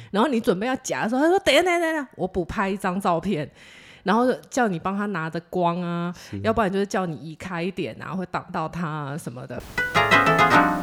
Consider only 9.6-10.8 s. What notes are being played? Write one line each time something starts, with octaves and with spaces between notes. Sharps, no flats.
B4
A2 F4 G#4 D5 A#5
B3 C#4 B4 C5 D#5 E5
E3 A4
B3 F4 G#4
F3 G3 C4 D4 D#4 F#4